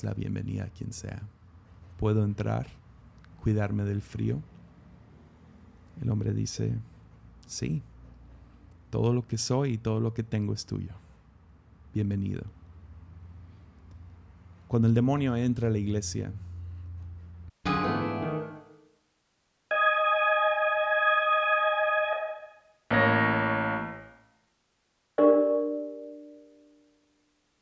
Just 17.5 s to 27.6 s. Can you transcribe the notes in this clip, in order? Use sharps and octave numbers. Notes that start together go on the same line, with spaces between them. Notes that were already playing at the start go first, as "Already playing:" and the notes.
F#2 D3 D4 F4 G#4 F#5
G#2 E3 A3 B3 D4
D#3
D#5 G#5
A1 A#3 C#5 A#6
D4 G4 A#4 D5 C6